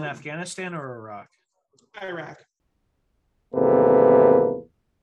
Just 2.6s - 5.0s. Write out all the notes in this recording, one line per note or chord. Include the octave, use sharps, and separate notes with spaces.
G#1 E2 C3 A#3 A4 B4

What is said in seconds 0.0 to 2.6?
Afghanistan or Iraq? Iraq,